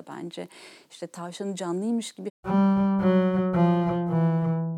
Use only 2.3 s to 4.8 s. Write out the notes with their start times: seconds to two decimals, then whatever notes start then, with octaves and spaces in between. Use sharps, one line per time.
2.46 G3
3.00 F#3
3.54 F3
4.09 E3